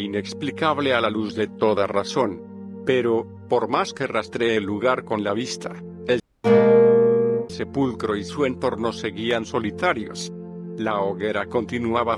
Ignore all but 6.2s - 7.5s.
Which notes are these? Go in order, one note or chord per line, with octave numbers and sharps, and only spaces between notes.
B2 G3 G#3 A#3 A#4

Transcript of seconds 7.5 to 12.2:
sepulcro y su entorno seguían solitarios. La hoguera continuaba